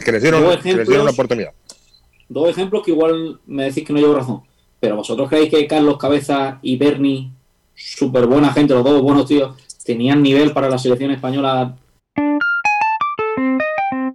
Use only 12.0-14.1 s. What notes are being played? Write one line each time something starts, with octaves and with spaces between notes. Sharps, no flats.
D4
F6
G#5
A5
D6
A4
C4
D#5
G5
C4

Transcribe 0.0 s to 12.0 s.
que les dieron, dos que les dieron una ejemplos. oportunidad. Dos ejemplos que igual me decís que no llevo razón. Pero vosotros creéis que Carlos Cabeza y Bernie, súper buena gente, los dos buenos tíos, tenían nivel para la selección española